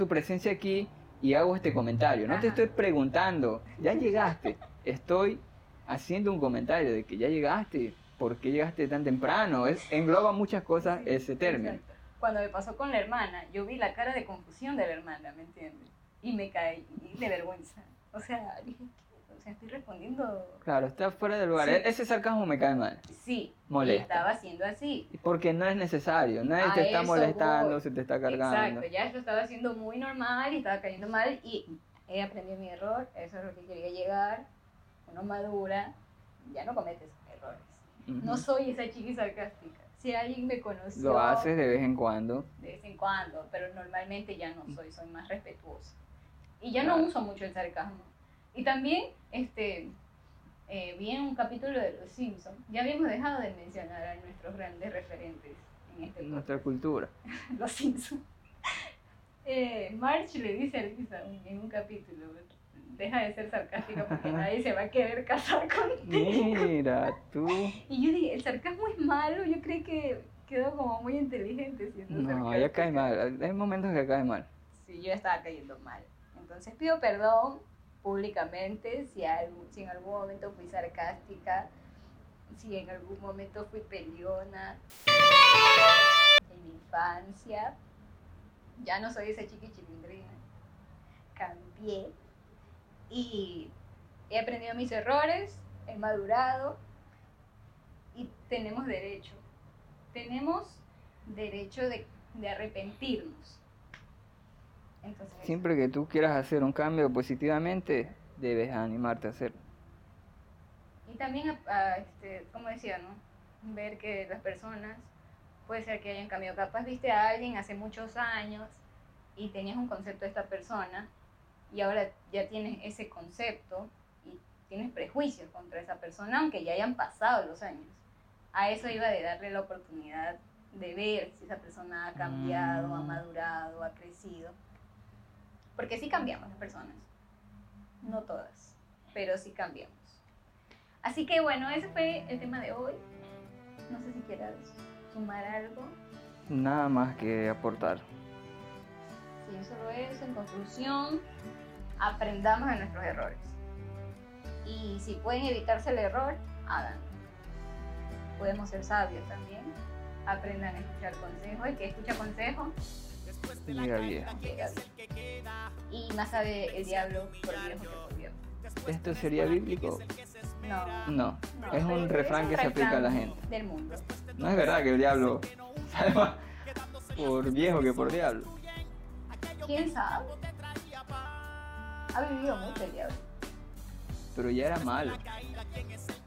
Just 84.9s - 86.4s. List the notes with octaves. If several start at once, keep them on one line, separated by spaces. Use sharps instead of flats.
D5
D5
C#5
B4
A4
C#5
E5
D5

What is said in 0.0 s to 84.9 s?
tu presencia aquí y hago este comentario. No te Ajá. estoy preguntando, ya llegaste. Estoy haciendo un comentario de que ya llegaste. ¿Por qué llegaste tan temprano? Es, engloba muchas cosas Sí, ese término. exacto. Cuando me pasó con la hermana, yo vi la cara de confusión de la hermana, ¿me entiendes? Y me caí de vergüenza. O sea, dije. O sea, estoy respondiendo... Claro, está fuera de lugar. Sí. E- Ese sarcasmo me cae mal. Sí, Molesta. estaba haciendo así. Porque no es necesario. Nadie A te está molestando, voy. se te está cargando. Exacto, ya lo estaba haciendo muy normal y estaba cayendo mal y he aprendido mi error, eso es lo que quería llegar, uno madura, ya no cometes errores. Ujú. No soy esa chiqui sarcástica. si alguien me conoció Lo haces de vez en cuando. de vez en cuando, pero normalmente ya no soy, soy más respetuosa. Y ya no uso mucho el sarcasmo. Y también, este, eh, vi en un capítulo de Los Simpsons, ya habíamos dejado de mencionar a nuestros grandes referentes en este podcast. Nuestra cultura. Los Simpsons. Eh, Marge le dice a Lisa en un capítulo, deja de ser sarcástica porque nadie se va a querer casar contigo. Mira, tú. Y yo dije, el sarcasmo es malo, yo creí que quedó como muy inteligente siendo No, sarcástica. ya cae mal. Hay momentos que cae mal. Sí, yo estaba cayendo mal. Entonces pido perdón públicamente si, en algún momento fui sarcástica, si en algún momento fui peleona